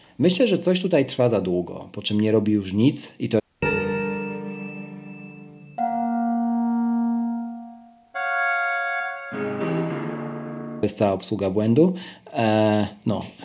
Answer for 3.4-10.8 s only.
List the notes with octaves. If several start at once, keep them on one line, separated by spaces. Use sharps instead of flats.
D3 F3 G3 A4 A#4 E7
A#3 F5 F#5
C#5 F5 F#5
G#2 C3 G#3 D#4
E3 C4 D#4 E4 G4
D3 A#3 F4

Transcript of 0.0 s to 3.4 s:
myślę, że coś tutaj trwa za długo, po czym nie robi już nic i to